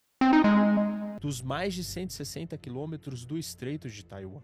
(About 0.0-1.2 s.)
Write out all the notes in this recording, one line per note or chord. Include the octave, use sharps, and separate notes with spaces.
C4
D#4
G#3